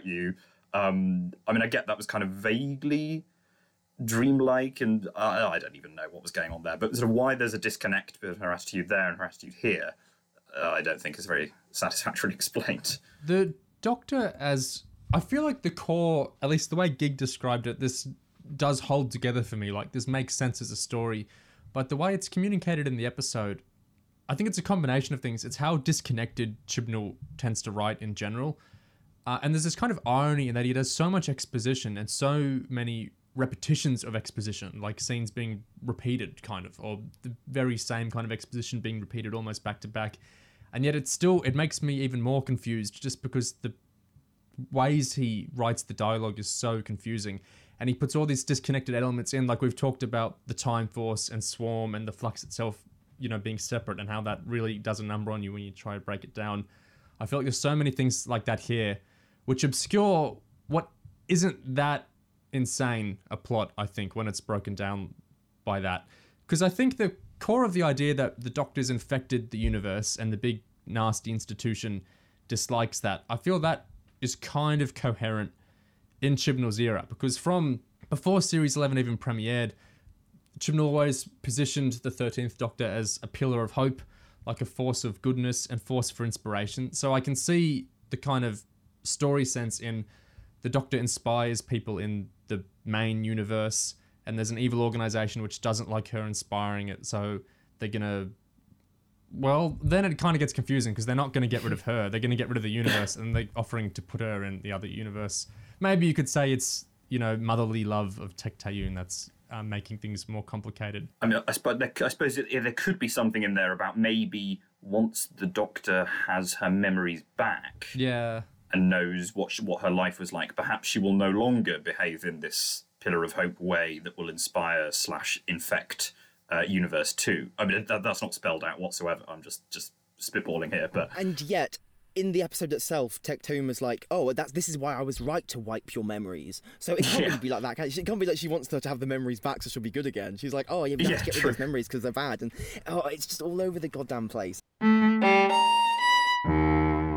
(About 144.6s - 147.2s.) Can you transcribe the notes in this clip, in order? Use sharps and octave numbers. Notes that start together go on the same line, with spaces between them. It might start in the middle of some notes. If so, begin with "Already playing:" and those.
A3
G3
A#5
B5
D#2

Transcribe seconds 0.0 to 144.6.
you. Um, I mean, I get that was kind of vaguely dreamlike, and uh, I don't even know what was going on there. But sort of why there's a disconnect between her attitude there and her attitude here, uh, I don't think is very satisfactorily explained. The Doctor, as I feel like the core, at least the way Gig described it, this does hold together for me. Like this makes sense as a story, but the way it's communicated in the episode, I think it's a combination of things. It's how disconnected Chibnall tends to write in general. Uh, and there's this kind of irony in that he does so much exposition and so many repetitions of exposition, like scenes being repeated, kind of, or the very same kind of exposition being repeated almost back to back. And yet, it still it makes me even more confused, just because the ways he writes the dialogue is so confusing, and he puts all these disconnected elements in, like we've talked about the Time Force and Swarm and the Flux itself, you know, being separate, and how that really does a number on you when you try to break it down. I feel like there's so many things like that here, which obscure what isn't that insane a plot, I think, when it's broken down by that. Because I think the core of the idea that the Doctor's infected the universe and the big nasty institution dislikes that, I feel that is kind of coherent in Chibnall's era. Because from before Series 11 even premiered, Chibnall always positioned the 13th Doctor as a pillar of hope, like a force of goodness and force for inspiration. So I can see the kind of story sense in the Doctor inspires people in the main universe, and there's an evil organization which doesn't like her inspiring it, so they're gonna. Well, then it kind of gets confusing because they're not going to get rid of her. They're going to get rid of the universe, and they're offering to put her in the other universe. Maybe you could say it's you know motherly love of Tecteun that's uh, making things more complicated. I mean, I suppose, I suppose it, there could be something in there about maybe once the Doctor has her memories back, Yeah, and knows what she, what her life was like, perhaps she will no longer behave in this pillar of hope way that will inspire slash infect uh, Universe Two. I mean, that, that's not spelled out whatsoever. I'm just just spitballing here, but And yet, in the episode itself, Tecteun was like, "Oh, that's this is why I was right to wipe your memories." So it can't Yeah. really be like that. Can it? it can't be like she wants her to have the memories back, so she'll be good again. She's like, "Oh, yeah, we have Yeah, to get rid of those memories because they're bad." And oh, it's just all over the goddamn place.